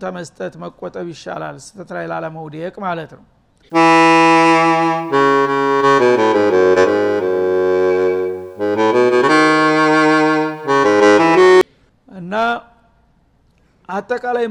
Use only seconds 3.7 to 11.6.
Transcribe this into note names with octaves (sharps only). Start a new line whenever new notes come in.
E3
C#3
C#3
C#3
B2
A2
G#2
F#2
F#2
G#2
F#2
G#2
A2
B2
B2
C#3
D#3
C#3
G#2
G#2
E3
F#3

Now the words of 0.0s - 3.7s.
ተመስጠት መቆጠብ ይሻላል። ስተት ላይ ላለመውደቅ ማለት ነው።